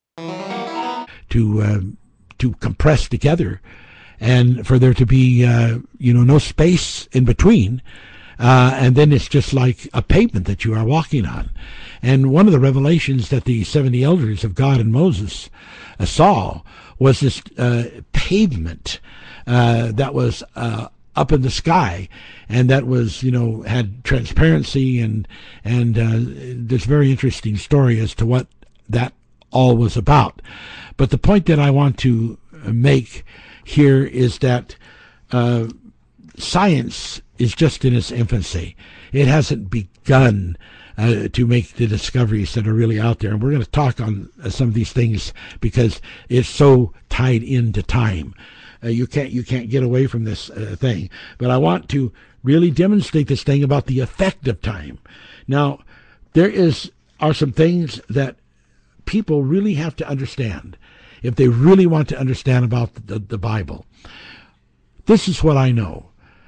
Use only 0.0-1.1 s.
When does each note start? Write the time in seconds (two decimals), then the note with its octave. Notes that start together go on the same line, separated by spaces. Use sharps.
0.18 E3
0.28 F#3
0.39 G3
0.50 A#3 F#5
0.67 E4
0.74 A#5
0.83 B3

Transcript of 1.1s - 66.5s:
to um, to compress together and for there to be uh, you know no space in between uh, and then it's just like a pavement that you are walking on. And one of the revelations that the 70 elders of god and moses uh, saw was this uh, pavement uh, that was uh, up in the sky and that was you know had transparency and and there's a very interesting story as to what that all was about. But the point that i want to make here is that uh, science is just in its infancy. It hasn't begun uh, to make the discoveries that are really out there. And we're going to talk on uh, some of these things because it's so tied into time. Uh, you can't you can't get away from this uh, thing. But I want to really demonstrate this thing about the effect of time. Now, there is are some things that people really have to understand if they really want to understand about the, the Bible. This is what I know.